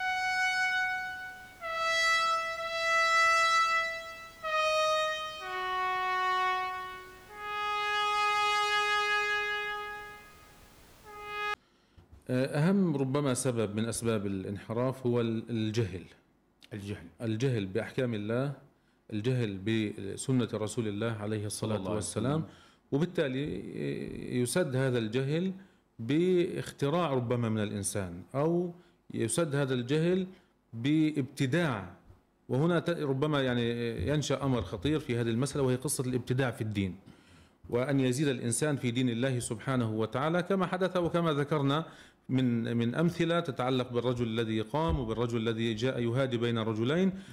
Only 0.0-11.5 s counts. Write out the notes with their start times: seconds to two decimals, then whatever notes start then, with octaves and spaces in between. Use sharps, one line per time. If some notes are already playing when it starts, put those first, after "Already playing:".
Already playing: F#5
1.63 E5
2.57 E5
4.45 D#5
5.41 F#4
7.29 G#4
11.06 G#4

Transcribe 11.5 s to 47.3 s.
أهم ربما سبب من أسباب الانحراف هو الجهل. الجهل. الجهل بأحكام الله الجهل بسنة رسول الله عليه الصلاة والسلام. وبالتالي يسد هذا الجهل باختراع ربما من الإنسان أو يسد هذا الجهل بابتداع. وهنا ربما يعني ينشأ أمر خطير في هذه المسألة وهي قصة الابتداع في الدين. وأن يزيد الإنسان في دين الله سبحانه وتعالى كما حدث وكما ذكرنا من من أمثلة تتعلق بالرجل الذي قام وبالرجل الذي جاء يهادي بين رجلين